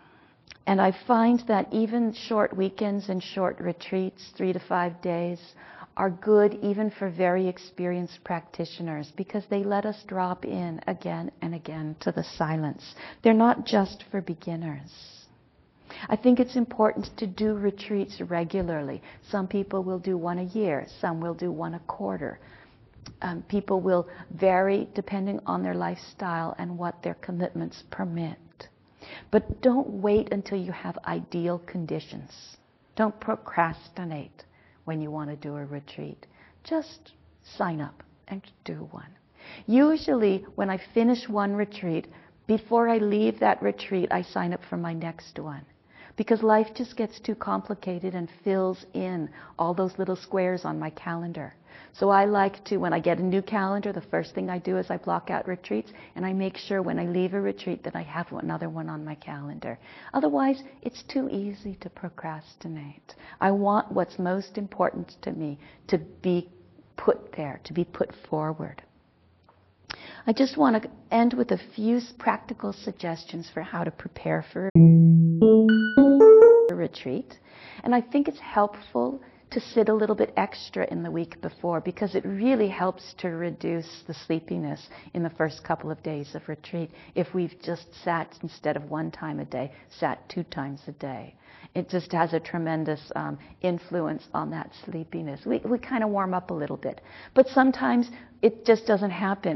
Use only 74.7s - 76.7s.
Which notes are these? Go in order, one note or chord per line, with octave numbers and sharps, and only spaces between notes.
E3
A3
F#6
C#4
A4
A#4